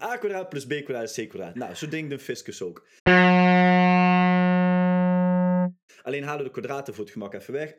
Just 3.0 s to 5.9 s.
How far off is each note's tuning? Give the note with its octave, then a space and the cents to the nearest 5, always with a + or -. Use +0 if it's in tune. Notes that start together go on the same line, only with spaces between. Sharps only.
F#3 -40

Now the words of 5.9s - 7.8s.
Alleen halen we de kwadraten voor het gemak even weg.